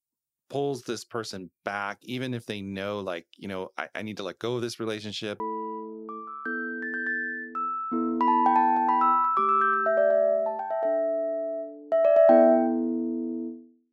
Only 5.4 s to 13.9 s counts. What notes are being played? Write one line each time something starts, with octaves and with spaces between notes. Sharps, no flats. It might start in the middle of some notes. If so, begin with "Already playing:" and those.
Already playing: A3 E4 A4 B5
D6
E6
B3 E4 A4 G6
A6
G6
A6
E6
B3 E4 A4
B5
A5
G5
A5
G5
B5
E6
E6
A3 G4 D6
E6
G6
G6
E5
D5
E5
A5
G5
E5
D4 A4 E5
E5
D5
E5
B3 E4 A4 G5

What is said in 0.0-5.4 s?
pulls this person back, even if they know like, you know, I, I need to let go of this relationship.